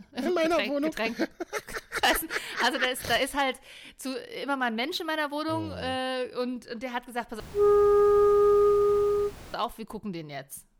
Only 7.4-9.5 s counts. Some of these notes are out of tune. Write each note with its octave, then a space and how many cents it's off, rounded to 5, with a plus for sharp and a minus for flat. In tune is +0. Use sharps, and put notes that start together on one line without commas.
G#4 -20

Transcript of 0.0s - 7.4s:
In meiner Getränk- Wohnung. Getränk, also da ist, da ist halt zu, immer mal ein Mensch in meiner Wohnung äh, und, und der hat gesagt, pass